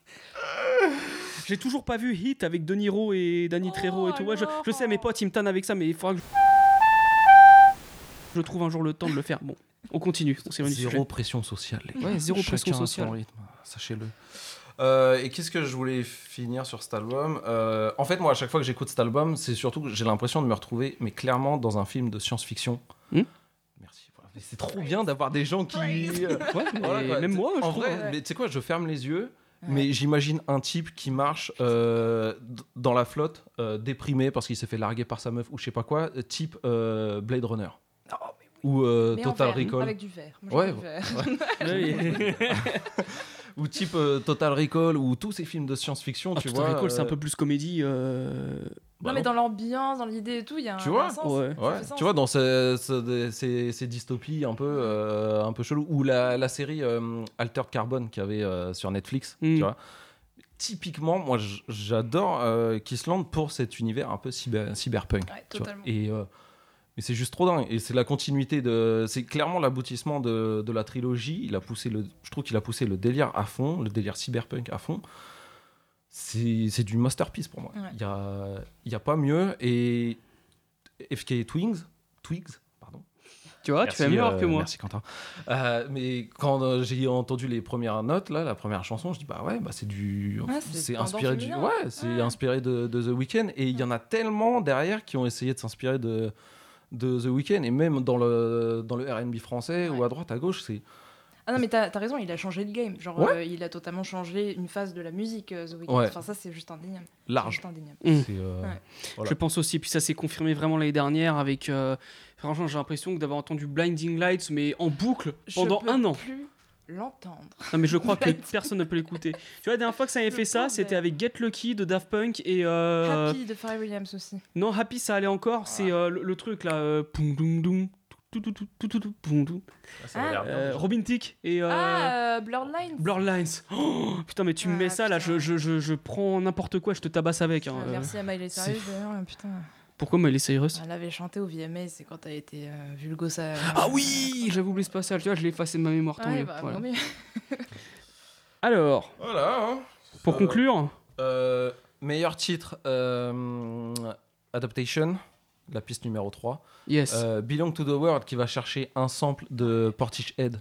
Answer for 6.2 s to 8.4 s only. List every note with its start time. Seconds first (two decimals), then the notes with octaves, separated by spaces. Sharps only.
6.35 G5
6.81 A5
7.26 G5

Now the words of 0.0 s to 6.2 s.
J'ai toujours pas vu Hit avec De Niro et Danny Trejo et tout. Ouais, je, je sais, mes potes ils me tannent avec ça, mais il faudra que